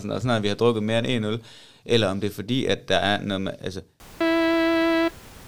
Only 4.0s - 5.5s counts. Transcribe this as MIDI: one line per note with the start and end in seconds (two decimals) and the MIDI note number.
4.20 5.08 64